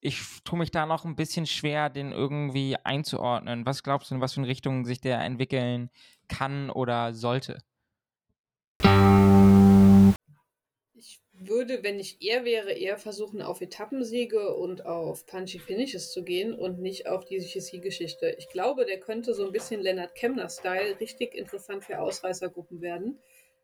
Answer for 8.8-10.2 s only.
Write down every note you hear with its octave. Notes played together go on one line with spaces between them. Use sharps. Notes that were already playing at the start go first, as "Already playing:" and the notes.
G2 G3